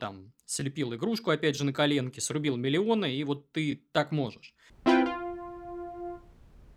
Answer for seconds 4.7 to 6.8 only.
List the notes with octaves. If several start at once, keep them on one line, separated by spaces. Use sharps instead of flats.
C4 E4 F4 B4 G5
F4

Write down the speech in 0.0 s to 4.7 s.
там слепил игрушку, опять же, на коленке, срубил миллионы, и вот ты так можешь.